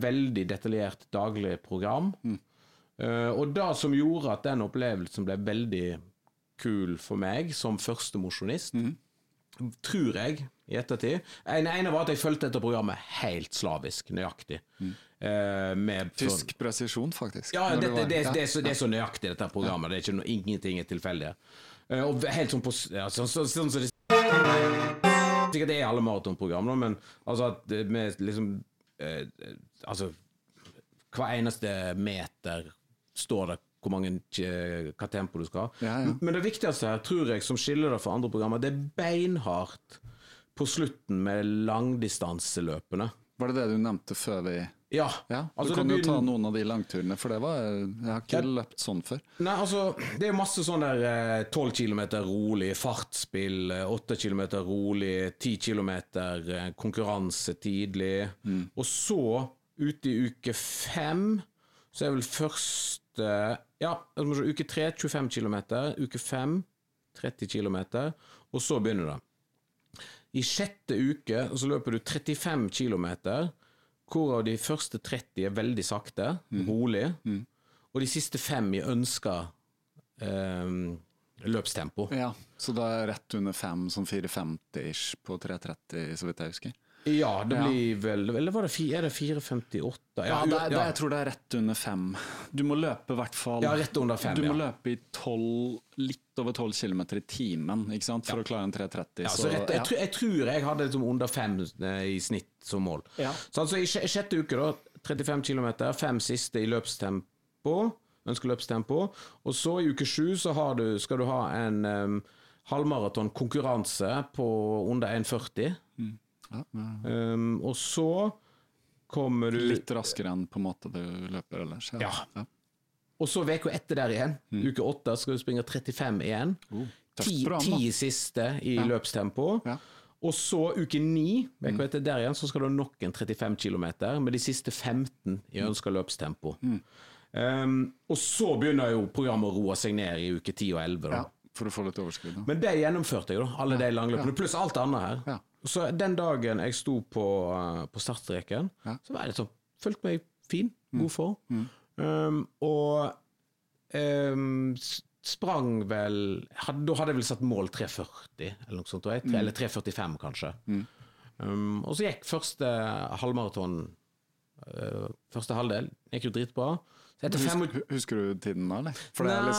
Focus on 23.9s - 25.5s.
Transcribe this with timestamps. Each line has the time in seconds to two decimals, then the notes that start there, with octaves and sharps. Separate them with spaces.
24.10 A3
24.30 D#3 A#4
24.44 A#2 D3
25.04 F#3 C4 G4